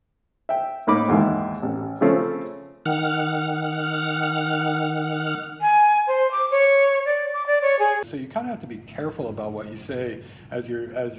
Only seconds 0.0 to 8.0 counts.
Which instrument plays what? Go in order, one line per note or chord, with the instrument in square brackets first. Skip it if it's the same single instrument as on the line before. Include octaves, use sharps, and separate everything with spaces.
[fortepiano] E5 G5
A2 A#3 D#4 B5 D6
D#2 G#2 D#3 E3
A1
C#3 F3 A3 C4 C#4
[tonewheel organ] D#3 F#5 F6
[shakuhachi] G#5
C5
D6
C#5
D5
D6
D5
C#5
G#4